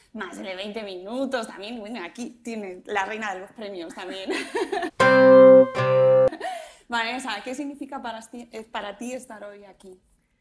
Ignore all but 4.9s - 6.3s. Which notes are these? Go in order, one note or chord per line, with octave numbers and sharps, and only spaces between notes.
C3 G3 C4 C5
C3 G3 C4